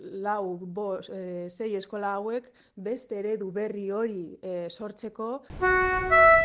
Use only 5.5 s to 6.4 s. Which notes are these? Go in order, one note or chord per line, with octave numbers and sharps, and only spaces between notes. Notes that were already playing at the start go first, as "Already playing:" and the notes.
F#4
E5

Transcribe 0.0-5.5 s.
lau, bo, e, sei eskola hauek beste eredu berri hori e, sortzeko